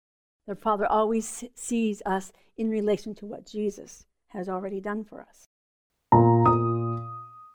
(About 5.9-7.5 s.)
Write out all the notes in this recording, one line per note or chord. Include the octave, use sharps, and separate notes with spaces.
A#2 A#5
A#2 D#6